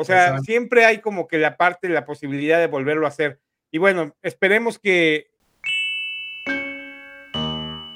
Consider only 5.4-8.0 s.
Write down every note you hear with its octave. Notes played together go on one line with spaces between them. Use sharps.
C#7 E7 F#7
C#4 G6 C#7
D#2 F#7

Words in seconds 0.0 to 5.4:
sea, siempre hay como que la parte, la posibilidad de volverlo a hacer. Y bueno, esperemos que